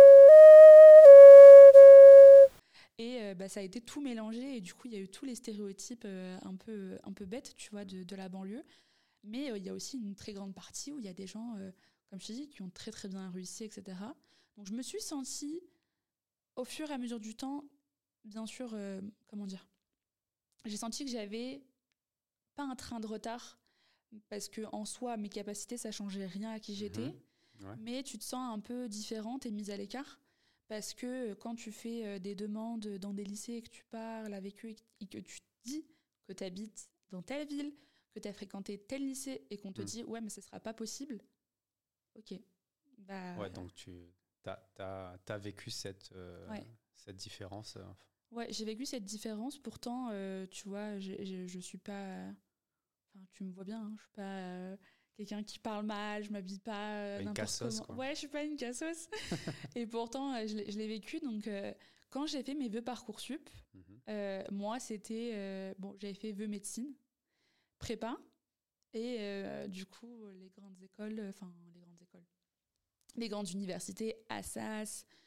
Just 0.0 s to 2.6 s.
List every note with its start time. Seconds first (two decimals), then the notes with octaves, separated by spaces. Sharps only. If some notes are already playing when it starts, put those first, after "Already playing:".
Already playing: C#5
0.29 D#5
1.01 D#5
1.05 C#5
1.74 C#5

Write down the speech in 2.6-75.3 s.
Et euh, bah, ça a été tout mélangé. Et du coup, il y a eu tous les stéréotypes euh, un, peu, un peu bêtes, tu vois, de, de la banlieue. Mais euh, il y a aussi une très grande partie où il y a des gens, comme je te dis, qui ont très très bien réussi, etc. Donc je me suis sentie, au fur et à mesure du temps, bien sûr, comment dire J'ai senti que j'avais pas un train de retard, parce que en soi, mes capacités, ça changeait rien à qui j'étais. Ouais. Mais tu te sens un peu différente et mise à l'écart. Parce que euh, quand tu fais euh, des demandes dans des lycées et que tu parles avec eux et que- tu dis que tu habites dans telle ville, que tu as fréquenté tel lycée et qu'on te Mm. dit ouais, mais ce sera pas possible. Ok. Bah, Ouais, donc tu as, vécu cette, euh, Ouais. cette différence. Ouais, j'ai vécu cette différence. Pourtant, euh, tu vois, j'ai- je suis pas. Enfin, tu me vois bien, hein, je suis pas euh, quelqu'un qui parle mal, je m'habille pas euh, une cassos, quoi. Ouais, je suis pas une cassos. Et pourtant, euh, je l'ai vécu. Donc, euh, quand j'ai fait mes vœux Parcoursup, euh, moi, c'était. bon, j'avais fait vœux médecine, prépa, et du coup, les grandes écoles, enfin, les grandes écoles, les grandes universités, Assas,